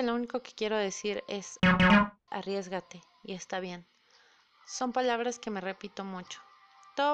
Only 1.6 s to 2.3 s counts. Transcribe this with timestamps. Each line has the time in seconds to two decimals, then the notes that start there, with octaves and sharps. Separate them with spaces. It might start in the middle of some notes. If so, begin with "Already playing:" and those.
1.63 F#3
1.80 F#3
1.90 G#3